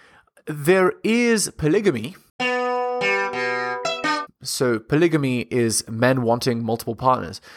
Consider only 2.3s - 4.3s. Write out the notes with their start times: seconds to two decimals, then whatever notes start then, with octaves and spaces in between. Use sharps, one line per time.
2.40 B3
3.01 G3
3.33 B2
3.85 E5
4.04 D4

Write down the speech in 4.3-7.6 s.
So, polygamy is men wanting multiple partners.